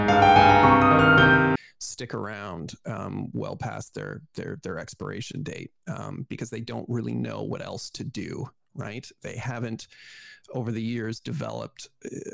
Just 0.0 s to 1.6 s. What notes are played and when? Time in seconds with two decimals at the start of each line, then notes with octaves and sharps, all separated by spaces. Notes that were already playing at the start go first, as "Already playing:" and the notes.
Already playing: G#2
0.08 G2 F5
0.22 G5
0.36 G2 G#5
0.49 A#5
0.63 C3 C#6
0.82 D#6
0.91 D#3
0.99 F6
1.17 C3 G6